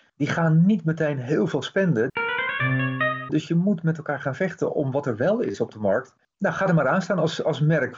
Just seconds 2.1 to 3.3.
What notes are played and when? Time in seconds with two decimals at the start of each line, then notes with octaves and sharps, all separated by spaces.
2.17 A#4
2.29 B4
2.38 C5
2.49 C#5
2.60 C3 D5
2.79 C#5
3.01 D#5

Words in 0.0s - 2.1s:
Die gaan niet meteen heel veel spenden.